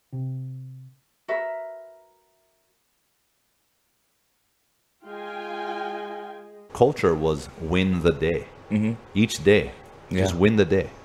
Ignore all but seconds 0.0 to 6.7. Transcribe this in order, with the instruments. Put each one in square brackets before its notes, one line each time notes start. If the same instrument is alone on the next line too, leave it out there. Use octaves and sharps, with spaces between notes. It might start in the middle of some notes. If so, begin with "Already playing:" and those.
[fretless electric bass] C3
[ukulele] F#4 A#4 B4 E5
[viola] G#3 [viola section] F4 G5 G#5